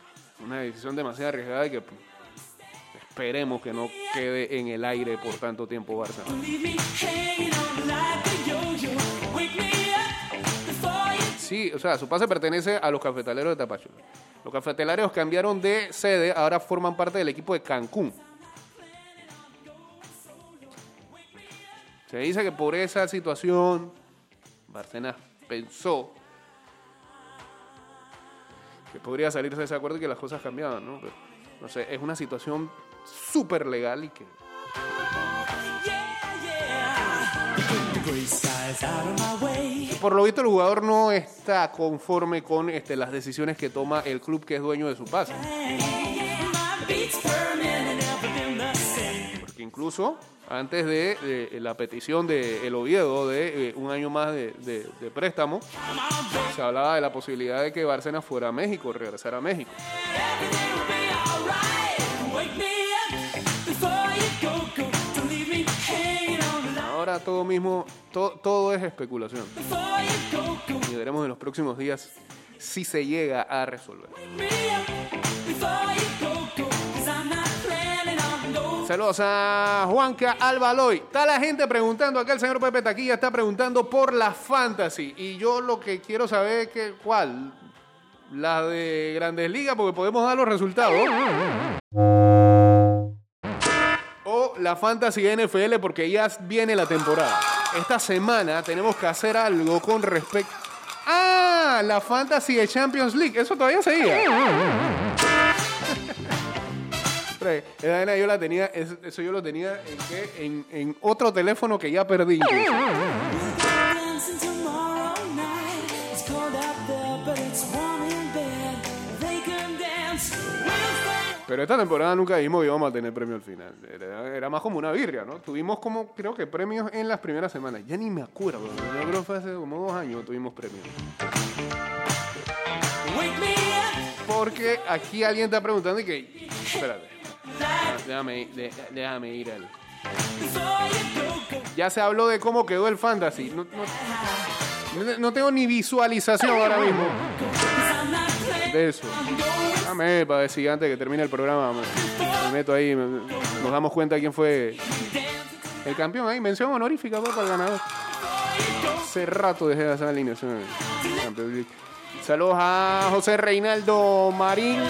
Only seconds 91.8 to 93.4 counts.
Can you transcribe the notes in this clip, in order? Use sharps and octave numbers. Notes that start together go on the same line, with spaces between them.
G#2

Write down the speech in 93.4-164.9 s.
O la fantasy NFL, porque ya viene la temporada. Esta semana tenemos que hacer algo con respecto... Ah, la fantasy de Champions League. Eso todavía seguía. Esa yo la tenía, es- eso yo lo tenía en, qué? en, en otro teléfono que ya perdí. Pero esta temporada nunca dijimos que íbamos a tener premio al final. Era, era más como una birria, ¿no? Tuvimos como, creo que premios en las primeras semanas. Ya ni me acuerdo. Yo creo que fue hace como dos años tuvimos premios. Porque aquí alguien está preguntando y que... Espérate. Déjame, de- déjame ir al... Ya se habló de cómo quedó el fantasy. No, no- no- no tengo ni visualización ahora mismo de eso. Déjame para decir antes que termine el programa. Me, me meto ahí, nos damos cuenta quién fue el campeón ahí. Mención honorífica para el ganador. Hace rato dejé de hacer alineación Champions League. Saludos a José Reinaldo Marín.